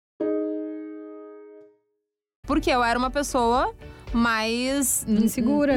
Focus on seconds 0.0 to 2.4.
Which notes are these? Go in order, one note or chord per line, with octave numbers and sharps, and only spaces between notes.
D#4 G#4